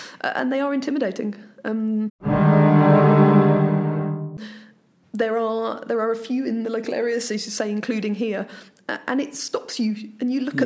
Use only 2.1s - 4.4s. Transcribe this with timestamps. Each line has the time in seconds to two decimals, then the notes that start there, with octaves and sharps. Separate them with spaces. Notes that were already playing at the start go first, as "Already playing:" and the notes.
2.24 D3 D#3 G3 G#3